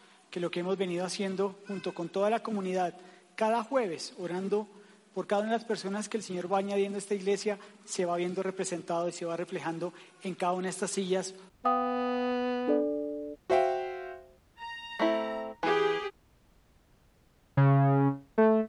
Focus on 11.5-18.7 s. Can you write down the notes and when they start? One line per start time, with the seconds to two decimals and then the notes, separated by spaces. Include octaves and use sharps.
11.65 B3 F5 G5 D#6
12.68 D4 A4 D5
13.50 F#4 C5 E5 F5 G5
14.59 A#5
14.99 A3 C4 E4
15.63 E3 G4 G#4
17.57 C#3
18.38 A3